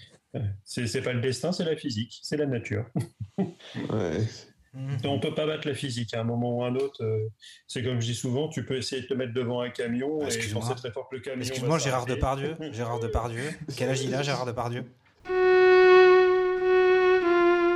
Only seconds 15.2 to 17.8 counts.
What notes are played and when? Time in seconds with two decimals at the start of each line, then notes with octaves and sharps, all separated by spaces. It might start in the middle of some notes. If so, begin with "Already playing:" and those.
15.32 F#4
16.61 F#4
17.26 F4